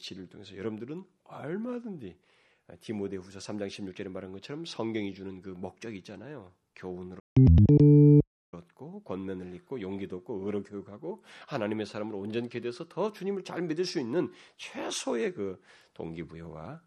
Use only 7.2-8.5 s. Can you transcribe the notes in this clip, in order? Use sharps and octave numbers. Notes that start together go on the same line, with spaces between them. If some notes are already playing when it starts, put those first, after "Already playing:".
C3
E2
G#2
D3
D3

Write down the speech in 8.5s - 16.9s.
얻고 권면을 읽고 용기도 얻고 의로 교육하고 하나님의 사람으로 온전케 돼서 더 주님을 잘 믿을 수 있는 최소의 그 동기부여와